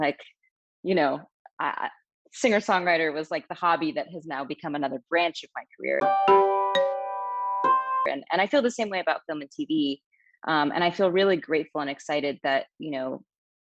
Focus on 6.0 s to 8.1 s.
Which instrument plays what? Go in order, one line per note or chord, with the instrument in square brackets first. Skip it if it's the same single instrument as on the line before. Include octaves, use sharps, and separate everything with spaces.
[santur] D5 G5
[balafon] G4 [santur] B4
[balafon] C#5
[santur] C5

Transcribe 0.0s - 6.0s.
Like, you know, singer songwriter was like the hobby that has now become another branch of my career.